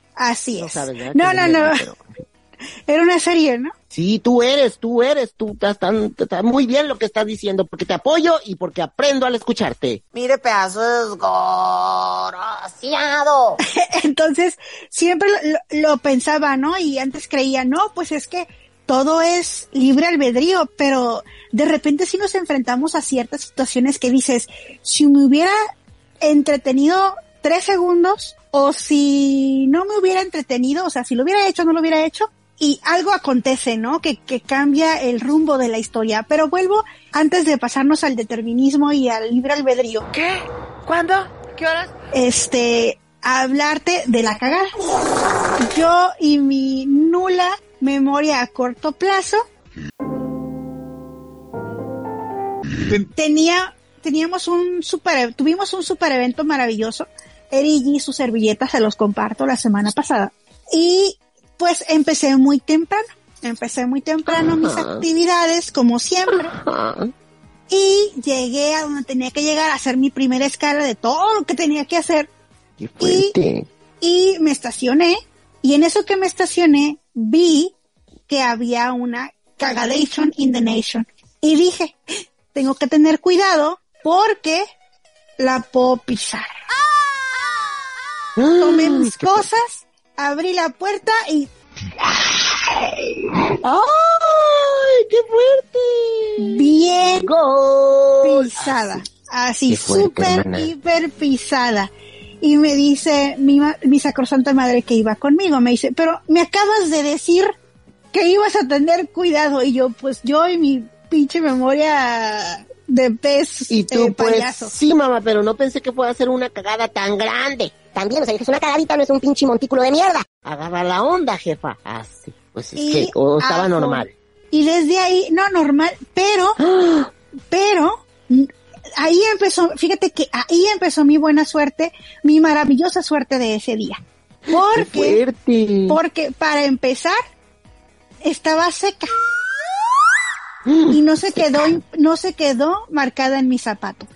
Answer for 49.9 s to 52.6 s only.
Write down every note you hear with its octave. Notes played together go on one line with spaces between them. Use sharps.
D2 C3 D#3 A3 C4 C5
A1 G2 F#3 A#3 A#4
C4 C5
A4 A5
A5
G4 G5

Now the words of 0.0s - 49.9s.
así No es. sabes. No, Que no, no. Merlí, pero- Era una serie, ¿no? Sí, tú eres, tú eres, tú estás, tan- estás muy bien lo que estás diciendo, porque te apoyo y porque aprendo al escucharte. Mire, pedazo de desgraciado. Entonces, siempre lo, lo- lo pensaba, ¿no? Y antes creía, no, pues es que todo es libre albedrío, pero de repente sí nos enfrentamos a ciertas situaciones que dices, si me hubiera entretenido tres segundos, o si no me hubiera entretenido, o sea, si lo hubiera hecho o no lo hubiera hecho, y algo acontece, ¿no? Que, que cambia el rumbo de la historia. Pero vuelvo antes de pasarnos al determinismo y al libre albedrío. ¿Qué? ¿Cuándo? ¿Qué horas? Este, a hablarte de la cagada. Yo y mi nula memoria a corto plazo